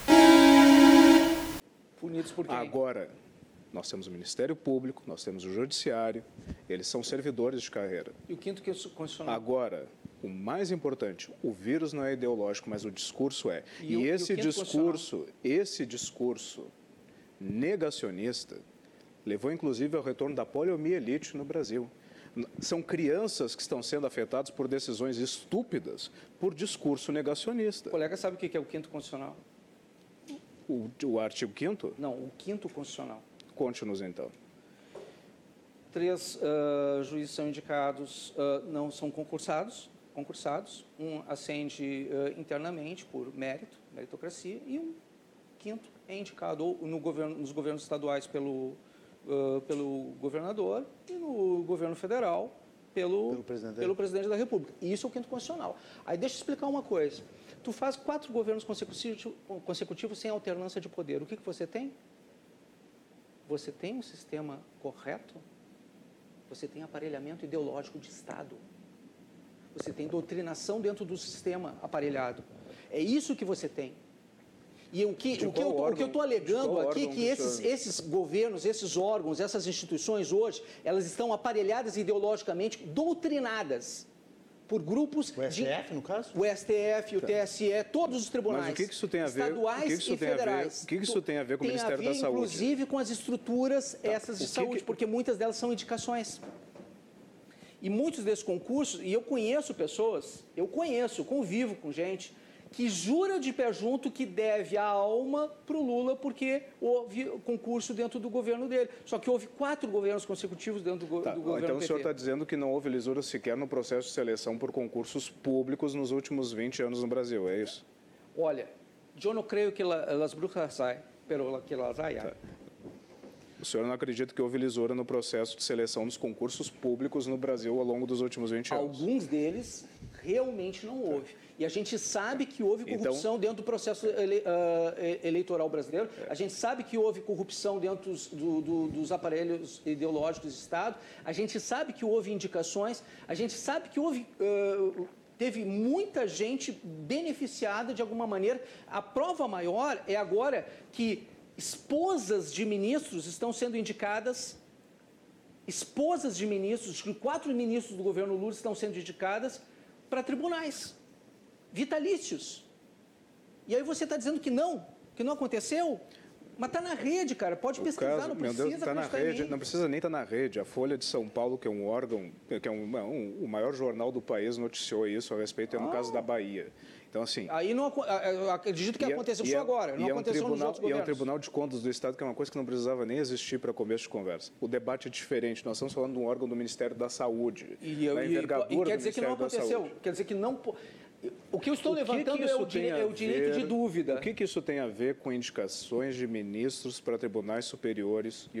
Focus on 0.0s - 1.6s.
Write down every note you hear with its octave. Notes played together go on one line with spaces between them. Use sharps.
C#4 D#4 E4